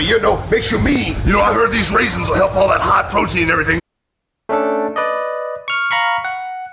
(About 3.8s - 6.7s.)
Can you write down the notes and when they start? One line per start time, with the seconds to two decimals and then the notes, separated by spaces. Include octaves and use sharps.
4.49 A3 C#4 D4 A4
4.96 B4 D5 D#5
5.68 C#6 F6
5.91 F5 A#5 B5 C#6
6.24 F#5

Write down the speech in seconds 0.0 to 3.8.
You know, makes you mean. You know, I heard these raisins will help all that hot protein and everything.